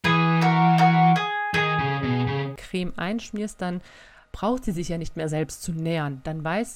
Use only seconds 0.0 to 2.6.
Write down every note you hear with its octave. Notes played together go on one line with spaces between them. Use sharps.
E3 G#4 B4
F#4 A#4
F#4 A#4
G#4
D#3 G#4
C#3
B2
C#3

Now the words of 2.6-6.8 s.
Creme einschmierst, dann braucht sie sich ja nicht mehr selbst zu nähern. Dann weiß